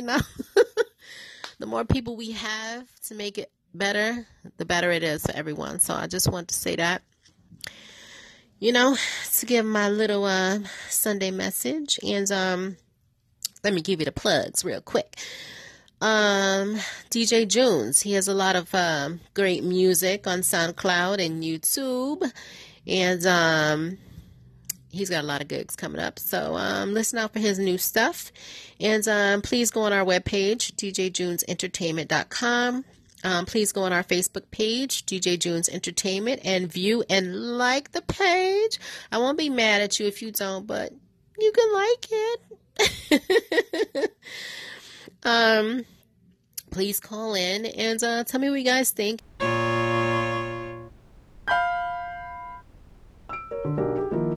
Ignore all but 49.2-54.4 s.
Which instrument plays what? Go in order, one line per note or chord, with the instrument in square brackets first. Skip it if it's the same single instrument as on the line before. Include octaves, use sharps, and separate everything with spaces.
[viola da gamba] A#2 F4 C#5
[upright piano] F5 B5 G6
[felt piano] E6 D7
A#4 C#5
D3
B1 B2 D4 G4 A#4
G4 G#4
D#3 F3 A#3 E4 A#4